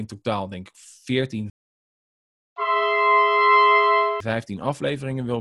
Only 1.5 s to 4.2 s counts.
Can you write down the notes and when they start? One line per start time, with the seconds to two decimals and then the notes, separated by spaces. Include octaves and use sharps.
2.58 G#4 E5 C6